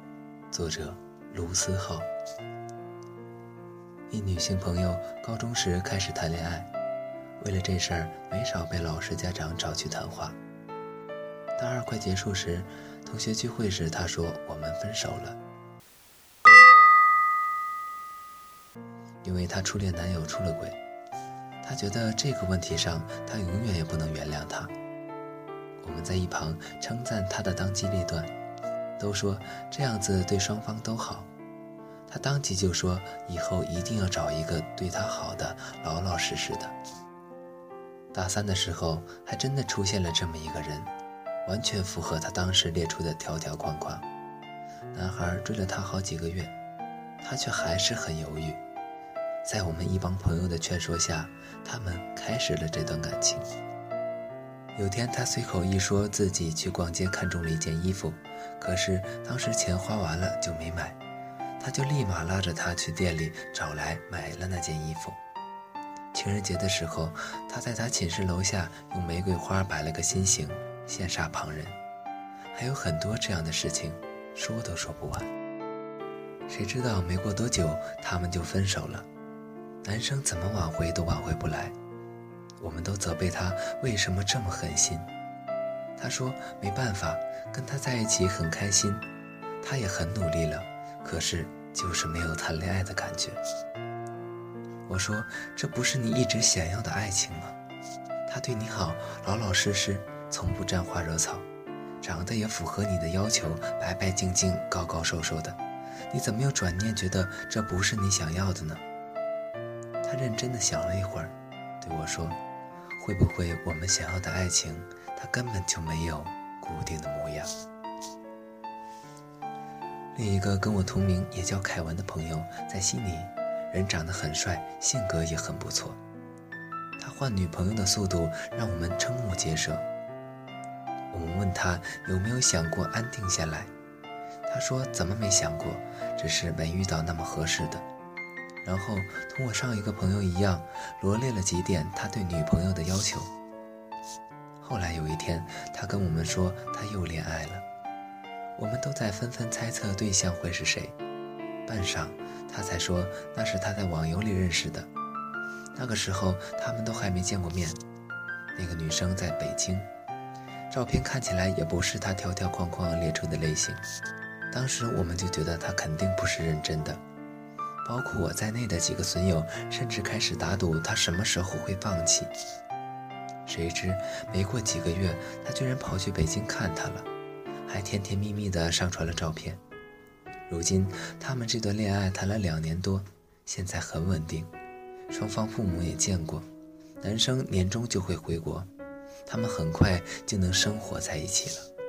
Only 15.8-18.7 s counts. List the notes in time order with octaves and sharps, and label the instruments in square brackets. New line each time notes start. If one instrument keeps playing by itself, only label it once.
[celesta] D#6 B6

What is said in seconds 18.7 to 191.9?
因为她初恋男友出了轨。她觉得这个问题上，她永远也不能原谅他。”我们在一旁称赞她的当机立断，都说这样子对双方都好。她当即就说：“以后一定要找一个对她好的、老老实实的。”大三的时候，还真的出现了这么一个人，完全符合他当时列出的条条框框。男孩追了她好几个月，她却还是很犹豫。在我们一帮朋友的劝说下，他们开始了这段感情。有天，他随口一说自己去逛街看中了一件衣服，可是当时钱花完了就没买，他就立马拉着她去店里找来买了那件衣服。情人节的时候，他在他寝室楼下用玫瑰花摆了个心形，羡煞旁人。还有很多这样的事情，说都说不完。谁知道没过多久，他们就分手了。男生怎么挽回都挽回不来，我们都责备他为什么这么狠心。他说没办法，跟他在一起很开心，他也很努力了，可是就是没有谈恋爱的感觉。我说：“这不是你一直想要的爱情吗？他对你好，老老实实，从不沾花惹草，长得也符合你的要求，白白净净，高高瘦瘦的，你怎么又转念觉得这不是你想要的呢？”他认真的想了一会儿，对我说：“会不会我们想要的爱情，它根本就没有固定的模样？”另一个跟我同名，也叫凯文的朋友，在悉尼。人长得很帅，性格也很不错。他换女朋友的速度让我们瞠目结舌。我们问他有没有想过安定下来，他说怎么没想过，只是没遇到那么合适的。然后同我上一个朋友一样，罗列了几点他对女朋友的要求。后来有一天，他跟我们说他又恋爱了，我们都在纷纷猜测对象会是谁。半晌。他才说那是他在网游里认识的，那个时候他们都还没见过面。那个女生在北京，照片看起来也不是他条条框框列出的类型。当时我们就觉得他肯定不是认真的，包括我在内的几个损友甚至开始打赌他什么时候会放弃。谁知没过几个月，他居然跑去北京看他了，还甜甜蜜蜜地上传了照片。如今，他们这段恋爱谈了两年多，现在很稳定，双方父母也见过。男生年终就会回国，他们很快就能生活在一起了。